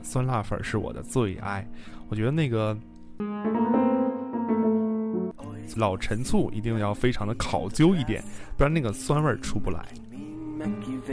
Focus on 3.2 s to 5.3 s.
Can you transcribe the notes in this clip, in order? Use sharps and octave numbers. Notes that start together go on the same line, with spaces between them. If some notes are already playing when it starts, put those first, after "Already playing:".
Already playing: G#3
A3
A#3
B3
C4
A#3
A3
A3
F#3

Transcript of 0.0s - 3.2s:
酸辣粉是我的最爱。我觉得那个